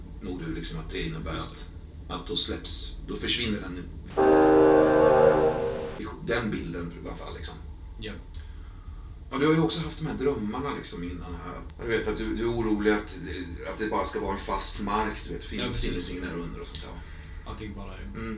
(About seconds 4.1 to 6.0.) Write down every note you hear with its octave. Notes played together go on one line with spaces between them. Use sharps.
D#2 C3